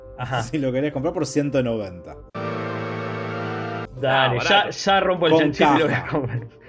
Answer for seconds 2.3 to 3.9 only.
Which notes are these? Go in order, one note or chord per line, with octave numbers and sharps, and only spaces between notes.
A2 E3 G3 A#3 D5
C#5
C5
C#5
F5
F#5
F5